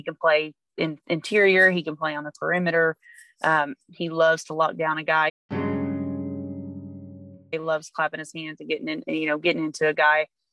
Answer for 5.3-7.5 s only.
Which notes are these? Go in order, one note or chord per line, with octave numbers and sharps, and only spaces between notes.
G2 C#3 F#3 G#3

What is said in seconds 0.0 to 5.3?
He can play in interior. He can play on the perimeter. Um, he loves to lock down a guy.